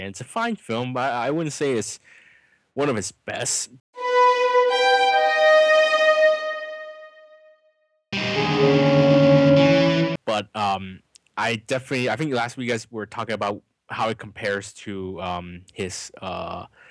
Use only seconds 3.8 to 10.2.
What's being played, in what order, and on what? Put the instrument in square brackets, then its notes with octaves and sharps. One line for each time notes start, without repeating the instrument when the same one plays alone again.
[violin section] B4
G5
D#5
[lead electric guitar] G3 D#4
[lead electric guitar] D#2 D3 [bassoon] G#4
[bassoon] C#4
[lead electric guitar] E3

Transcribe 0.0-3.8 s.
And it's a fine film, but I wouldn't say it's one of his best.